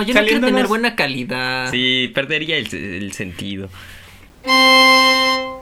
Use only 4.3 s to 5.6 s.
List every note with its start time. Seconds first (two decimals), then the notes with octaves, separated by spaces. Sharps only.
4.46 C4 C6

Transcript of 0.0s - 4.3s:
yo no quiero tener buena calidad. Sí, perdería el, el sentido.